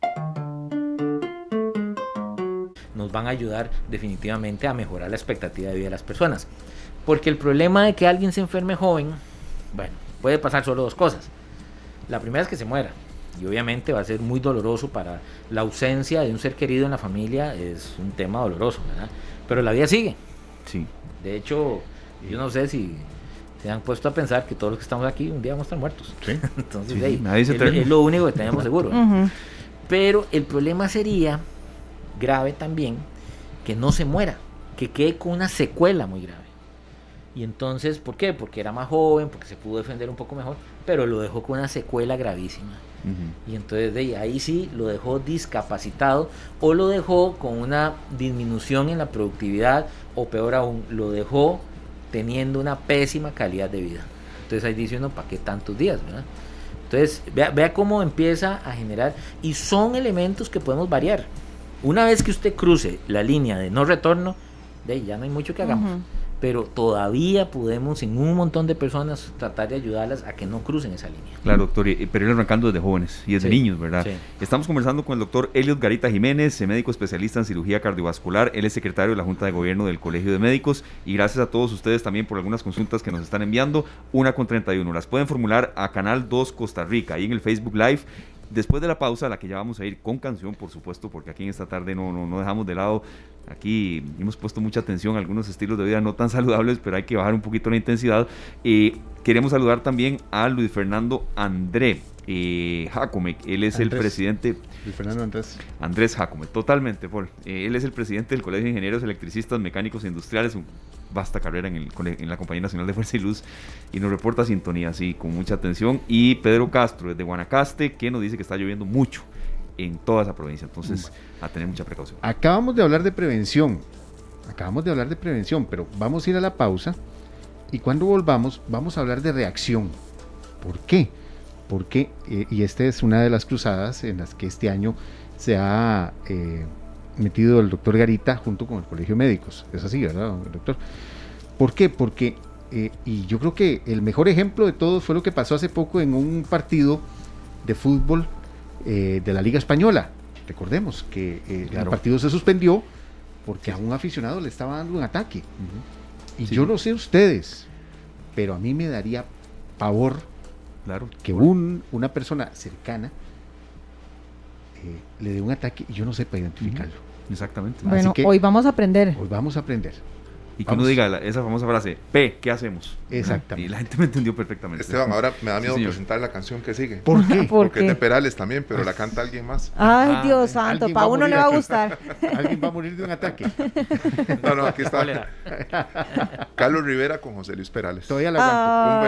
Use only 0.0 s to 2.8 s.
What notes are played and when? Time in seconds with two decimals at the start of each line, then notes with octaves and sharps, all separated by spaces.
0.03 F5
0.16 D#3
0.36 D3
0.71 D4
0.99 D3
1.22 F4
1.52 A3
1.75 G#3
1.97 C5
2.15 G#2
2.38 F#3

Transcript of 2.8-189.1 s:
nos van a ayudar definitivamente a mejorar la expectativa de vida de las personas. Porque el problema de que alguien se enferme joven, bueno, puede pasar solo dos cosas. La primera es que se muera. Y obviamente va a ser muy doloroso para la ausencia de un ser querido en la familia, es un tema doloroso, ¿verdad? Pero la vida sigue. Sí. De hecho, yo no sé si se han puesto a pensar que todos los que estamos aquí un día vamos a estar muertos. Sí. Entonces, es, lo único que tenemos seguro. Pero el problema sería grave también que no se muera, que quede con una secuela muy grave. Y entonces, ¿por qué? Porque era más joven, porque se pudo defender un poco mejor, pero lo dejó con una secuela gravísima. Y entonces de ahí sí lo dejó discapacitado o lo dejó con una disminución en la productividad o peor aún, lo dejó teniendo una pésima calidad de vida. Entonces ahí dice uno, ¿para qué tantos días? ¿verdad? Entonces vea, vea cómo empieza a generar y son elementos que podemos variar. Una vez que usted cruce la línea de no retorno, de ahí ya no hay mucho que hagamos pero todavía podemos en un montón de personas tratar de ayudarlas a que no crucen esa línea. Claro, doctor, pero ir arrancando desde jóvenes y desde niños, ¿verdad? Estamos conversando con el doctor Elliot Garita Jiménez, médico especialista en cirugía cardiovascular, él es secretario de la Junta de Gobierno del Colegio de Médicos y gracias a todos ustedes también por algunas consultas que nos están enviando, una con 31, las pueden formular a Canal 2 Costa Rica, ahí en el Facebook Live Después de la pausa, a la que ya vamos a ir con canción, por supuesto, porque aquí en esta tarde no, no, dejamos de lado Aquí hemos puesto mucha atención a algunos estilos de vida no tan saludables, pero hay que bajar un poquito la intensidad. Eh, queremos saludar también a Luis Fernando André eh, Jacome. Él es el presidente. Luis Fernando Andrés. Andrés Jacome, totalmente, Paul. Eh, él es el presidente del Colegio de Ingenieros Electricistas Mecánicos e Industriales, un vasta carrera en, el, en la Compañía Nacional de Fuerza y Luz, y nos reporta sintonía, así, con mucha atención. Y Pedro Castro, desde Guanacaste, que nos dice que está lloviendo mucho en toda esa provincia. Entonces, a tener mucha precaución. Acabamos de hablar de prevención. Acabamos de hablar de prevención, pero vamos a ir a la pausa y cuando volvamos vamos a hablar de reacción. ¿Por qué? Porque, eh, y esta es una de las cruzadas en las que este año se ha eh, metido el doctor Garita junto con el Colegio de Médicos. Es así, ¿verdad, doctor? ¿Por qué? Porque, eh, y yo creo que el mejor ejemplo de todo fue lo que pasó hace poco en un partido de fútbol eh, de la Liga Española. Recordemos que el partido se suspendió porque a un aficionado le estaba dando un ataque. Y yo no sé ustedes, pero a mí me daría pavor claro. que un, una persona cercana eh, le dé un ataque y yo no sepa identificarlo. Exactamente. Bueno, hoy vamos a aprender. Hoy vamos a aprender. Y que uno diga esa famosa frase, P, ¿qué hacemos? Exactamente. Y la gente me entendió perfectamente. Esteban, ahora me da miedo presentar la canción que sigue. ¿Por qué? Porque es de Perales también, pero la canta alguien más. Ay, ah, Dios santo, para uno le va a gustar. alguien va a morir de un ataque. no, no, aquí está. Carlos Rivera con José Luis Perales. Todavía la aguanto.